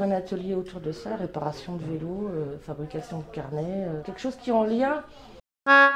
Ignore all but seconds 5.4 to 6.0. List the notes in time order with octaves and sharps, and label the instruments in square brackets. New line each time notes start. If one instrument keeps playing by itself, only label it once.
[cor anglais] C#4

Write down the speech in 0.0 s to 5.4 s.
un atelier autour de ça, réparation de vélo, euh, fabrication de carnets, quelque chose qui est en lien